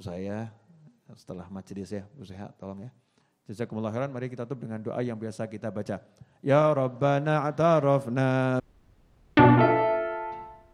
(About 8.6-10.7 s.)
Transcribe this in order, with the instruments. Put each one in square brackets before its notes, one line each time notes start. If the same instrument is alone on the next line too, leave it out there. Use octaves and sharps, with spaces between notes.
[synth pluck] B2 D4
[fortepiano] F4 A4 E5